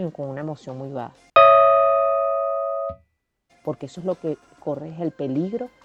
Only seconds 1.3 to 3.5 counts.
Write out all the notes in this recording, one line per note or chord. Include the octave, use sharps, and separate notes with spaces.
C#5 E5 D#6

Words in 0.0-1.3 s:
ni con una emoción muy baja,